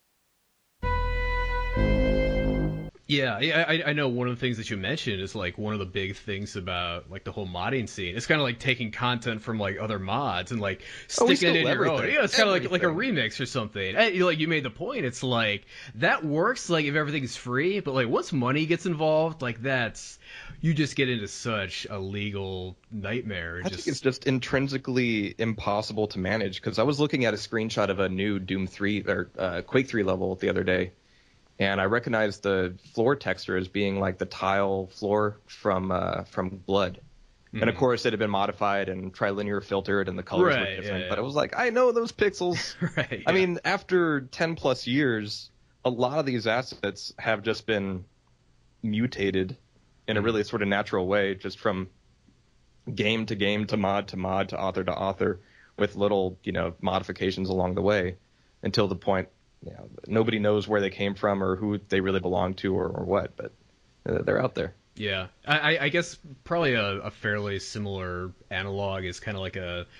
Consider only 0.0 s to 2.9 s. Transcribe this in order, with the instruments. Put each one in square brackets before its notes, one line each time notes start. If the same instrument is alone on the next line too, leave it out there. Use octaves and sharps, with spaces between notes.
[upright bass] E1 [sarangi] B4
[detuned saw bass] G#1 [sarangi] C5